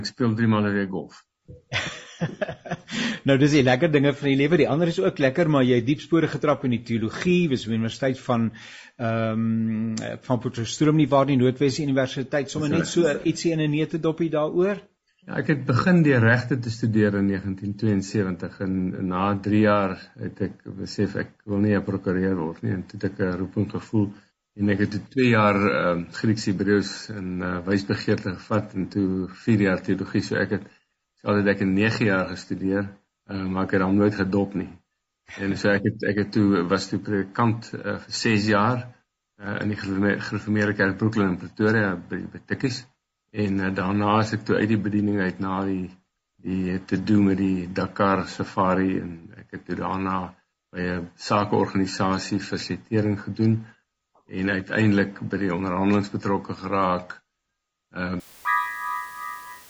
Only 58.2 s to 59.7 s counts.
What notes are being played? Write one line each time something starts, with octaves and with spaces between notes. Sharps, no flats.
B5 D6 D#6 G#6 A#6 B6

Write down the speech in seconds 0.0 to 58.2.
ek speel 3 maal 'n week golf. nou dis die lekker dinge van die lewe. Die ander is ook lekker, maar jy het diep spore getrap in die teologie, was by die universiteit van ehm um, van Potchefstroom nie waar die Noordwes Universiteit sommer net so ietsie in 'n neete dopie daaroor. Ja, ek het begin die regte te studeer in 1972 en na 3 jaar het ek besef ek wil nie 'n prokureur word nie en toe het ek 'n roeping gevoel en ek het 2 jaar uh, Grieks Hebreëus en uh, wysbegeerte gevat en toe 4 jaar teologie. So ek het so al het ek 9 jaar gestudeer uh, maar ek het hom nooit gedop nie. En so ek het ek het toe was toe predikant uh, vir 6 jaar uh, in die gereformeerde kerk Brooklyn in Pretoria by, by Tikkies en uh, daarna as ek toe uit die bediening uit na die die te doen met die Dakar Safari en ek het toe daarna by 'n sakeorganisasie fasilitering gedoen en uiteindelik by die onderhandelings betrokke geraak uh